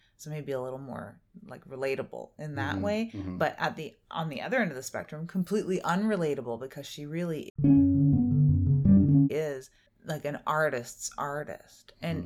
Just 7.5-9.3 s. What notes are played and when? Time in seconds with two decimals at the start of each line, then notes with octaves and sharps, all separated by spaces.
7.58 D3
7.64 C#4
7.77 F#2
7.94 D3
8.12 G2 B3
8.31 D3
8.49 F#2
8.66 C#3
8.85 F#2 G3
8.97 D4
9.03 D3
9.08 C#4